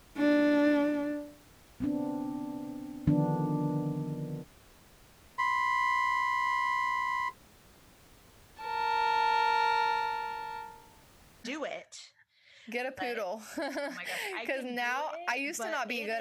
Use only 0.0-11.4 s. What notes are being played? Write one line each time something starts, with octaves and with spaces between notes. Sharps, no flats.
D4
B3 C4 D4
D3 D#3 F3 B3 D4
B5 C6
A#4 A5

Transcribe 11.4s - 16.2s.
do it. Get a poodle. Oh my gosh. I Because do now it, I used to not be good